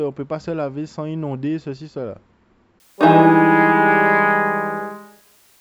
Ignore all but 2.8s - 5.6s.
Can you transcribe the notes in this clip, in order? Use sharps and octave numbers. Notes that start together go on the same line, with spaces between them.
E3 G3 G#3 D#4